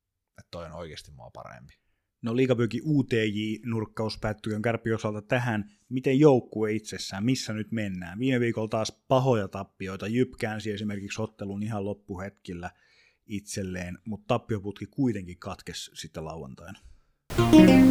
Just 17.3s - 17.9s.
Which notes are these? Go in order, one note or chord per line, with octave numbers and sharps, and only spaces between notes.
A#2 F4
D#4
F#3
C4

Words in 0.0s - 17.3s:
että toi on oikeasti mua parempi? No liikapyykin UTJ-nurkkaus päättyi kärpi osalta tähän. Miten joukkue itsessään, missä nyt mennään? Viime viikolla taas pahoja tappioita. Jyp käänsi esimerkiksi ottelun ihan loppuhetkillä itselleen, mutta tappioputki kuitenkin katkesi sitten lauantaina.